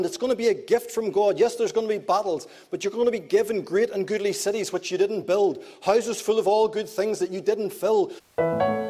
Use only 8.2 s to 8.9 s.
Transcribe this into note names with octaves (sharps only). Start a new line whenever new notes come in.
E3 B4 E5
A2
C#5 F#5
A3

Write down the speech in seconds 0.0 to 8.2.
It's going to be a gift from God. Yes, there's going to be battles, but you're going to be given great and goodly cities which you didn't build, houses full of all good things that you didn't fill,